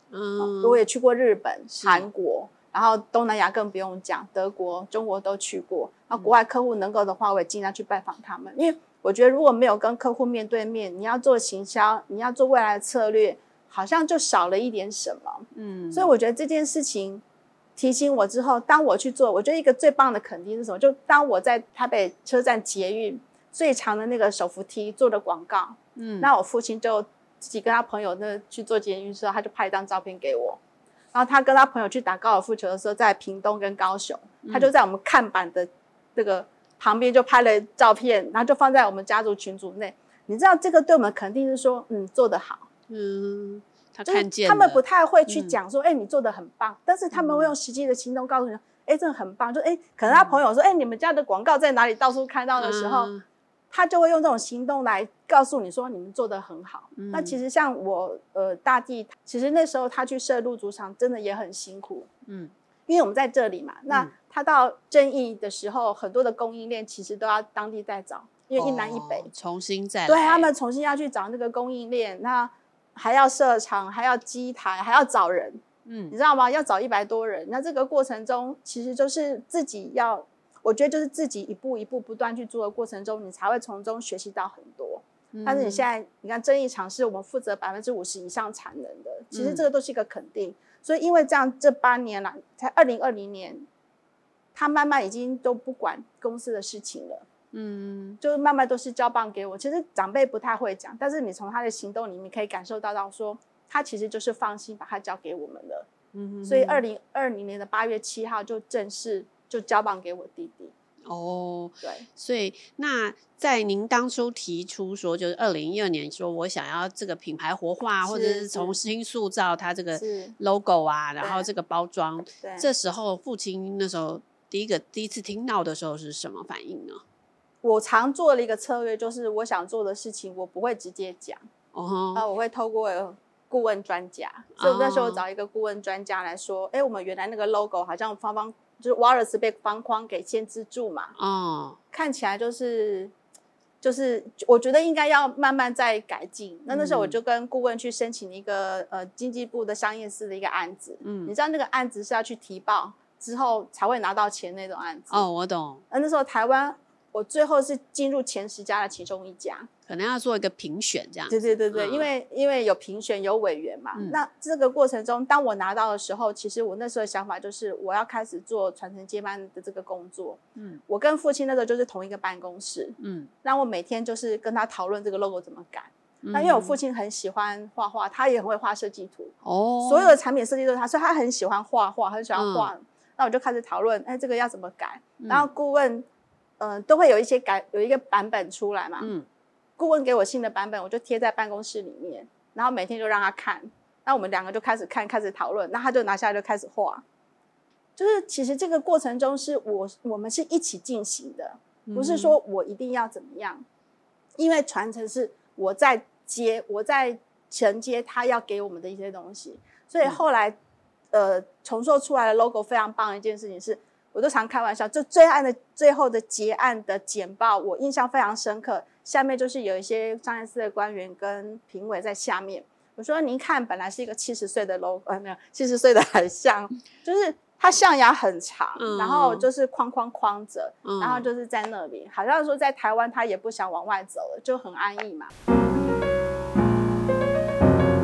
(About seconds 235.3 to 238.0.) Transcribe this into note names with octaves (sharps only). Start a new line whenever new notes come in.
C2 C3 F#3 A#3
C#4
A#4
C#5
A#1 A#2 G#3
C5
C#5
D#5
C#5
F#1 F2 C3 F#3 D#5
C#5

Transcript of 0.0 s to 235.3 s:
嗯，我也去过日本、韩国，然后东南亚更不用讲，德国、中国都去过。那国外客户能够的话，我也尽量去拜访他们，因为。我觉得如果没有跟客户面对面，你要做行销，你要做未来的策略，好像就少了一点什么。嗯，所以我觉得这件事情提醒我之后，当我去做，我觉得一个最棒的肯定是什么？就当我在台北车站捷运最长的那个手扶梯做的广告，嗯，那我父亲就自己跟他朋友那去做捷运的时候，他就拍一张照片给我，然后他跟他朋友去打高尔夫球的时候，在屏东跟高雄，他就在我们看板的这个。旁边就拍了照片，然后就放在我们家族群组内。你知道这个对我们肯定是说，嗯，做得好。嗯，他看见他们不太会去讲说，哎、嗯欸，你做的很棒。但是他们会用实际的行动告诉你，哎、嗯，这个很棒。就哎、欸，可能他朋友说，哎、你们家的广告在哪里？到处看到的时候，嗯、他就会用这种行动来告诉你说，你们做的很好。嗯、那其实像我，呃，大弟，其实那时候他去设入主场，真的也很辛苦。嗯。因为我们在这里嘛，那他到正义的时候，嗯、很多的供应链其实都要当地再找，因为一南一北，哦、重新再来对他们重新要去找那个供应链，那还要设厂，还要机台，还要找人，嗯，你知道吗？要找一百多人，那这个过程中其实就是自己要，我觉得就是自己一步一步不断去做的过程中，你才会从中学习到很多。嗯、但是你现在你看，正义厂是我们负责百分之五十以上产能的，其实这个都是一个肯定。嗯、所以因为这样，这八年来，才二零二零年，他慢慢已经都不管公司的事情了。嗯，就是慢慢都是交棒给我。其实长辈不太会讲，但是你从他的行动里面可以感受到到说，他其实就是放心把他交给我们了。嗯哼，所以二零二零年的八月七号就正式就交棒给我弟弟。哦，对，所以那在您当初提出说，就是二零一二年说我想要这个品牌活化，或者是重新塑造它这个 logo 啊，然后这个包装，对，这时候父亲那时候第一个第一次听到的时候是什么反应呢？我常做了一个策略，就是我想做的事情，我不会直接讲，哦、uh，huh. 我会透过 顾问专家，所以那时候找一个顾问专家来说，哎、uh huh.，我们原来那个 logo 好像方方就是 Wallace 被方框给限制住嘛，哦、uh，huh. 看起来就是就是，我觉得应该要慢慢再改进。那那时候我就跟顾问去申请一个呃经济部的商业司的一个案子，嗯、uh，huh. 你知道那个案子是要去提报之后才会拿到钱那种案子，哦，uh, 我懂。那那时候台湾。我最后是进入前十家的其中一家，可能要做一个评选这样。对对对对，嗯、因为因为有评选有委员嘛。嗯、那这个过程中，当我拿到的时候，其实我那时候的想法就是我要开始做传承接班的这个工作。嗯，我跟父亲那时候就是同一个办公室。嗯，那我每天就是跟他讨论这个 logo 怎么改。嗯、那因为我父亲很喜欢画画，他也很会画设计图。哦，所有的产品设计都是他，所以他很喜欢画画，很喜欢画。嗯、那我就开始讨论，哎，这个要怎么改？然后顾问。嗯、呃，都会有一些改，有一个版本出来嘛。嗯，顾问给我新的版本，我就贴在办公室里面，然后每天就让他看。那我们两个就开始看，开始讨论。那他就拿下来就开始画。就是其实这个过程中是我我们是一起进行的，不是说我一定要怎么样，嗯、因为传承是我在接，我在承接他要给我们的一些东西。所以后来，嗯、呃，重塑出来的 logo 非常棒的一件事情是。我都常开玩笑，就最案的最后的结案的简报，我印象非常深刻。下面就是有一些商业司的官员跟评委在下面。我说：“您看，本来是一个七十岁的 logo，呃，没有七十岁的很像，就是它象牙很长，嗯、然后就是框框框着，嗯、然后就是在那里，好像说在台湾他也不想往外走了，就很安逸嘛。